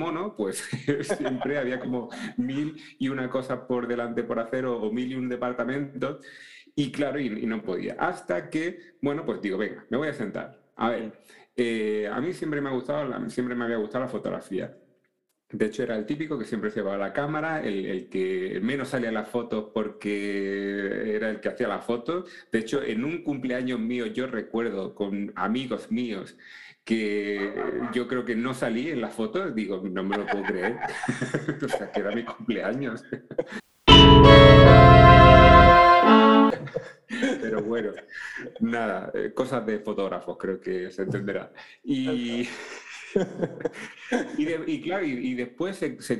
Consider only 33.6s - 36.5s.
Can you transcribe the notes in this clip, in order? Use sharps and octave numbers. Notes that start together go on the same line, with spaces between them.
E1 B1 C#3 E4 A4 B5
D#4 C#5 E5
F4 C5 E5
A3 C#4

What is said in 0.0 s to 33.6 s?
mono, pues siempre había como mil y una cosas por delante por hacer o, mil y un departamento, y claro, y, no podía. Hasta que, bueno, pues digo, venga, me voy a sentar. A ver, eh, a mí siempre me ha gustado, siempre me había gustado la fotografía. De hecho, era el típico que siempre se llevaba la cámara, el, que menos salía en las fotos porque era el que hacía las fotos. De hecho, en un cumpleaños mío, yo recuerdo con amigos míos que yo creo que no salí en las fotos, digo, no me lo puedo creer. o sea, que era mi cumpleaños.